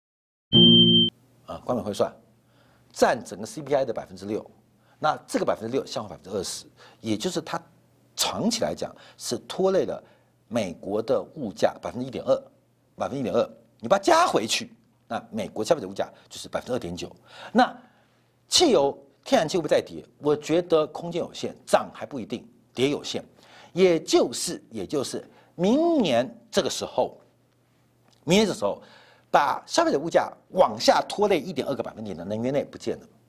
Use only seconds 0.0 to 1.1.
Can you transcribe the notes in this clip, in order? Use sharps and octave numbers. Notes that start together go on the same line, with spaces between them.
G#1 A#2 F3 G7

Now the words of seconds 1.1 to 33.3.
啊，官本会算，占整个 CPI 的百分之六，那这个百分之六下滑百分之二十，也就是它长期来讲是拖累了美国的物价百分之一点二，百分之一点二，你把它加回去，那美国消费者物价就是百分之二点九，那汽油。天然气会不会再跌？我觉得空间有限，涨还不一定，跌有限。也就是，也就是明年这个时候，明年这时候，把消费者物价往下拖累一点二个百分点的能源类不见了。